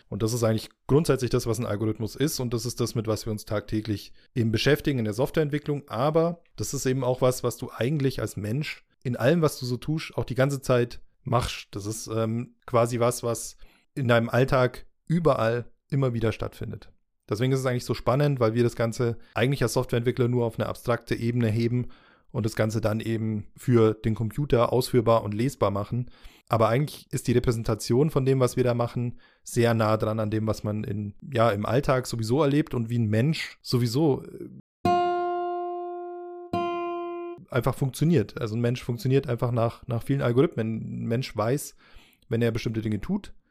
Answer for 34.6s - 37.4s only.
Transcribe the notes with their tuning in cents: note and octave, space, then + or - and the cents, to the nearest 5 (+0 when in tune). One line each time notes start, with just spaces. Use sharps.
F4 +15
F4 -15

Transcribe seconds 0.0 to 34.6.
Und das ist eigentlich grundsätzlich das, was ein Algorithmus ist und das ist das, mit was wir uns tagtäglich eben beschäftigen in der Softwareentwicklung. Aber das ist eben auch was, was du eigentlich als Mensch in allem, was du so tust, auch die ganze Zeit machst. Das ist ähm, quasi was, was in deinem Alltag überall immer wieder stattfindet. Deswegen ist es eigentlich so spannend, weil wir das Ganze eigentlich als Softwareentwickler nur auf eine abstrakte Ebene heben und das Ganze dann eben für den Computer ausführbar und lesbar machen. Aber eigentlich ist die Repräsentation von dem, was wir da machen, sehr nah dran an dem, was man in, ja, im Alltag sowieso erlebt und wie ein Mensch sowieso äh,